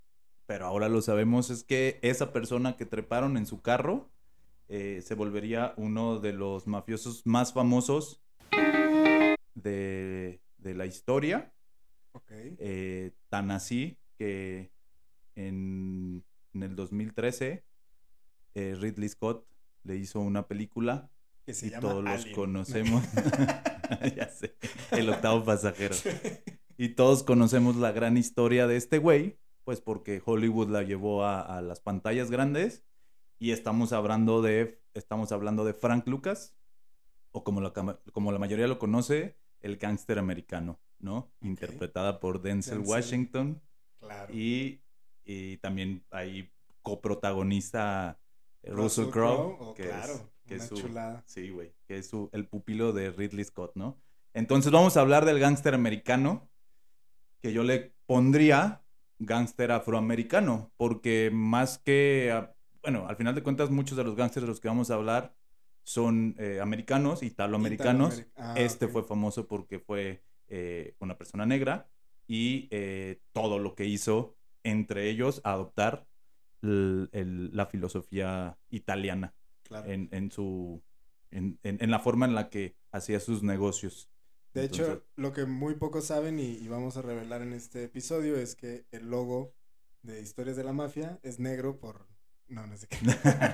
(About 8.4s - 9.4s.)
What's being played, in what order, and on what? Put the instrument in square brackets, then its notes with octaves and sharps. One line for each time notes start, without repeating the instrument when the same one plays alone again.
[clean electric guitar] G#4
[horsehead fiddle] D4 [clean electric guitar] D#4 G4
[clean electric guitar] D#4 G4
[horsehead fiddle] D#4
[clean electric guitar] G4 A#4
F4 G#4